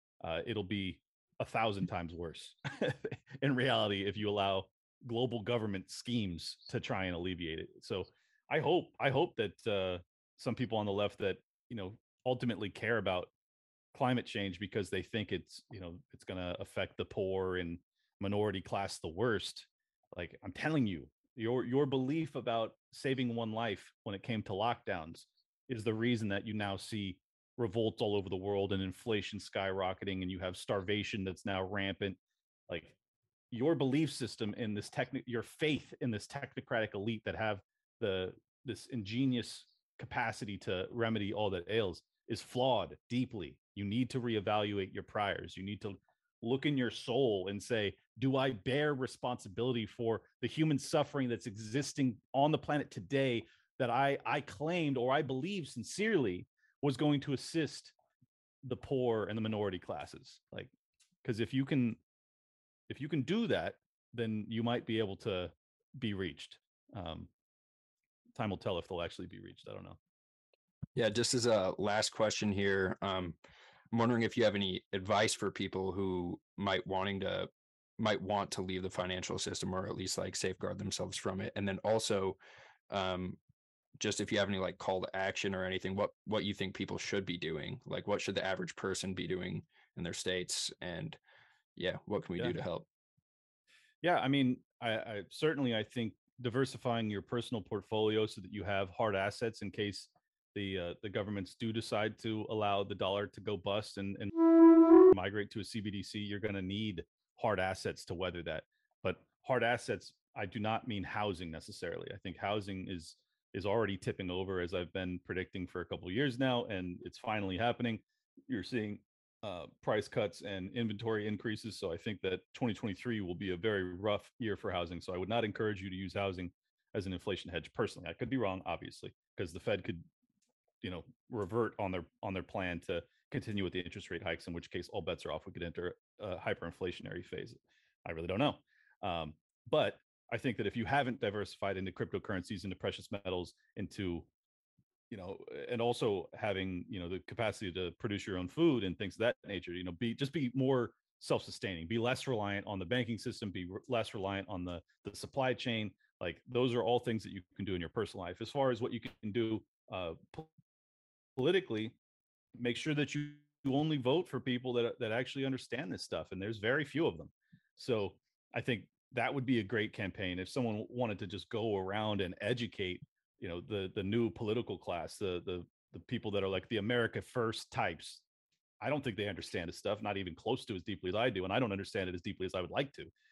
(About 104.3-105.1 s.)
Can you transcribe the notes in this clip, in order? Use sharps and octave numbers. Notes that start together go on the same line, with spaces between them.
E4
E4
E4
F#4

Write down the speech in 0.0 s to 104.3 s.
uh, it'll be a thousand times worse in reality if you allow global government schemes to try and alleviate it. So i hope i hope that uh, some people on the left that you know ultimately care about climate change because they think it's you know it's going to affect the poor and minority class the worst like i'm telling you your your belief about saving one life when it came to lockdowns is the reason that you now see revolts all over the world and inflation skyrocketing and you have starvation that's now rampant. Like your belief system in this technic your faith in this technocratic elite that have the this ingenious capacity to remedy all that ails is flawed deeply. You need to reevaluate your priors. You need to look in your soul and say do i bear responsibility for the human suffering that's existing on the planet today that i i claimed or i believe sincerely was going to assist the poor and the minority classes? Like because if you can if you can do that then you might be able to be reached. Um time will tell if they'll actually be reached. I don't know. Yeah, just as a last question here, um, I'm wondering if you have any advice for people who might wanting to might want to leave the financial system or at least like safeguard themselves from it. And then also, um, just if you have any like call to action or anything, what what you think people should be doing? Like what should the average person be doing in their states? And yeah, what can we Yeah. do to help? Yeah, I mean, I, I certainly I think diversifying your personal portfolio so that you have hard assets in case the uh, the governments do decide to allow the dollar to go bust and, and